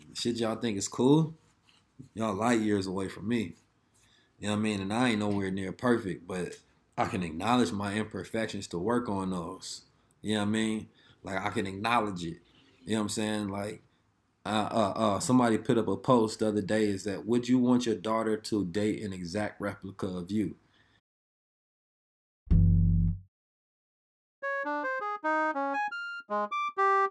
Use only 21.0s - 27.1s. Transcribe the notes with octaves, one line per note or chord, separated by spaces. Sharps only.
F#1 E3
C#5
D4
C5
G#4
D#4
C#4
G#5
F6
G#3
D6
G4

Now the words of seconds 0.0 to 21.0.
shit y'all think is cool, y'all light years away from me. You know what I mean? And I ain't nowhere near perfect, but I can acknowledge my imperfections to work on those. You know what I mean? Like I can acknowledge it. You know what I'm saying? Like uh, uh, uh, somebody put up a post the other day is that would you want your daughter to date an exact replica of you?